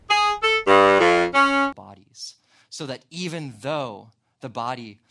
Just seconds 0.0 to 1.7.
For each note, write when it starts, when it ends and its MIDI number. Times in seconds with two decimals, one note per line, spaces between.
0.10 0.33 68
0.42 0.58 69
0.67 0.99 43
1.00 1.24 41
1.34 1.65 61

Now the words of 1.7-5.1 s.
bodies. So that even though the body